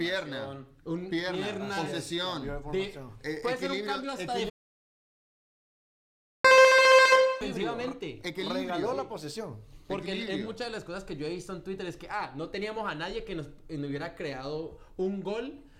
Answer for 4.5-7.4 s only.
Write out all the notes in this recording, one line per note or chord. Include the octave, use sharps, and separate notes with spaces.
C5